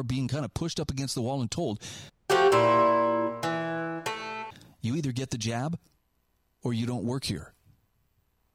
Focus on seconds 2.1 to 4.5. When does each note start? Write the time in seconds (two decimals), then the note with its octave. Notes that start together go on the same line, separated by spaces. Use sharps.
2.30 F3 A3 F#4 G4
2.52 A#2 E4
3.43 E3
4.06 A3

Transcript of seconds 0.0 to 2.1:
being kind of pushed up against the wall and told,